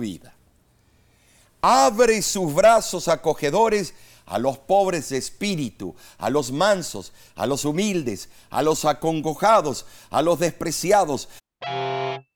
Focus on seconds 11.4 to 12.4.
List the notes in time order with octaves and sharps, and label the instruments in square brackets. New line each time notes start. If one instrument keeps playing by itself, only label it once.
[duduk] C3 [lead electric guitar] E5 G#5 [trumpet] F5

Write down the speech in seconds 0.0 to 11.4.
vida. Abre sus brazos acogedores a los pobres de espíritu, a los mansos, a los humildes, a los acongojados, a los despreciados,